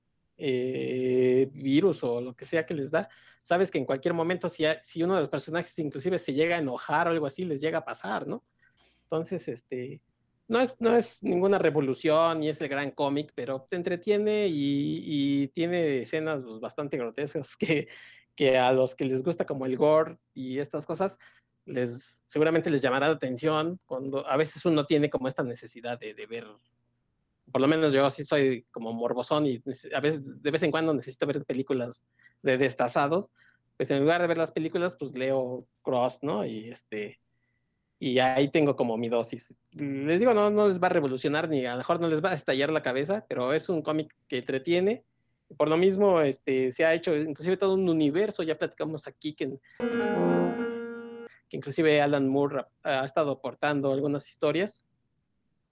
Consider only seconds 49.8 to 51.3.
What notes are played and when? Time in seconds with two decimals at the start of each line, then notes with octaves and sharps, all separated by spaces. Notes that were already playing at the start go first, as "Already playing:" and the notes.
Already playing: A#3 B3
49.91 A#3
49.99 G#3
50.13 F2
50.29 A#3
50.58 A#3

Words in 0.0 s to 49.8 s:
eh, virus o lo que sea que les da, sabes que en cualquier momento, si, si uno de los personajes inclusive se llega a enojar o algo así, les llega a pasar, ¿no? Entonces, este, no es, no es ninguna revolución ni es el gran cómic, pero te entretiene y, tiene escenas pues, bastante grotescas que, que a los que les gusta como el gore y estas cosas, les seguramente les llamará la atención cuando a veces uno tiene como esta necesidad de, ver, por lo menos yo sí soy como morbosón y a veces de vez en cuando necesito ver películas de destazados, pues en lugar de ver las películas, pues leo Cross, ¿no? Y este y ahí tengo como mi dosis. Les digo, no, no les va a revolucionar ni a lo mejor no les va a estallar la cabeza, pero es un cómic que entretiene por lo mismo, este, se ha hecho inclusive todo un universo, ya platicamos aquí que,